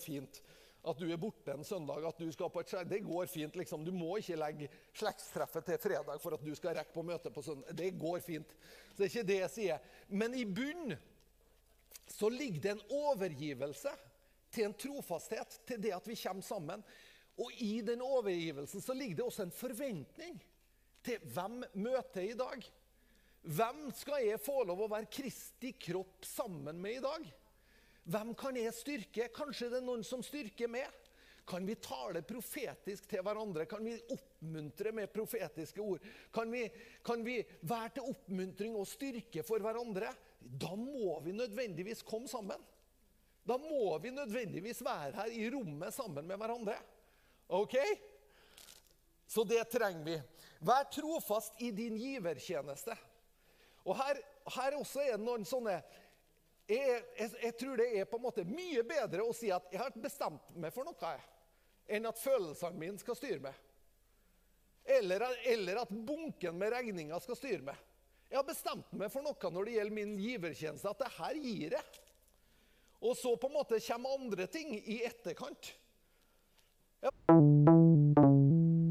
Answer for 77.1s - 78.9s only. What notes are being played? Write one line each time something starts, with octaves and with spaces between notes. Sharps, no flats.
E3
D3
E3
D3
D3
C#3
E3